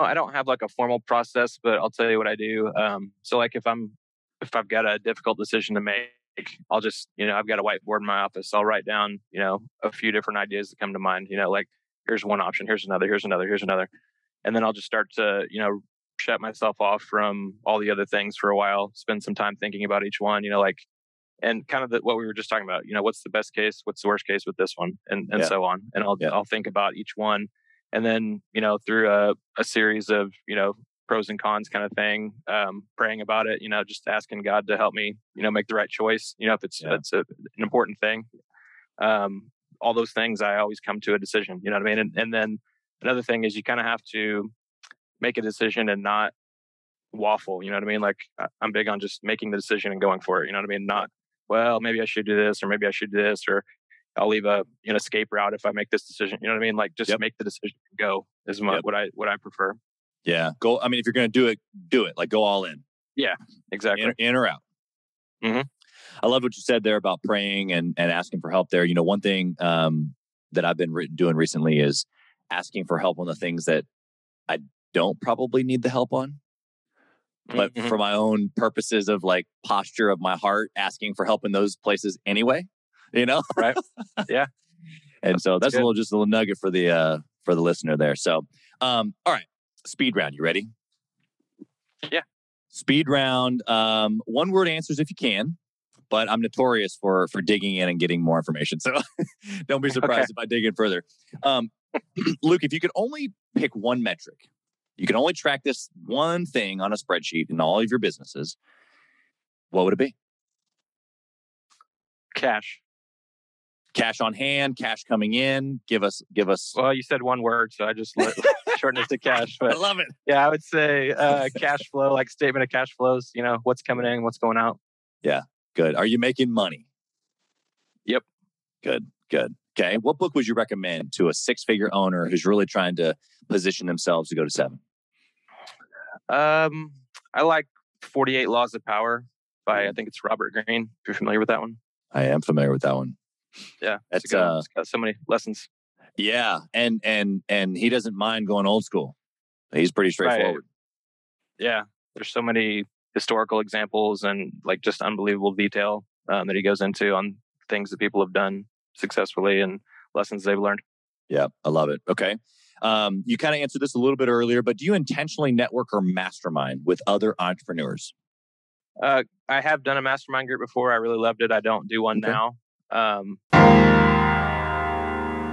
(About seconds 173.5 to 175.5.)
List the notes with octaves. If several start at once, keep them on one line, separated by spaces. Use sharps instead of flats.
D#2 G#2 F3 A#3